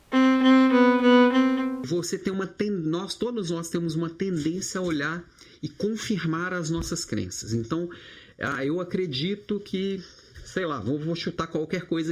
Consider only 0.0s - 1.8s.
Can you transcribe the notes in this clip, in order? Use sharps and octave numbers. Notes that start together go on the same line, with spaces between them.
C4
C4
B3
B3
C4